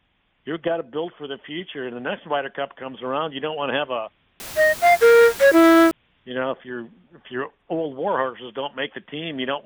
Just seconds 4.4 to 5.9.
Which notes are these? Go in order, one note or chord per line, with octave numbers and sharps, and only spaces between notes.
D#5
F5
A#4
C#5
E4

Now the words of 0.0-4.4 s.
you've got to build for the future. And the next Ryder Cup comes around, you don't want to have a,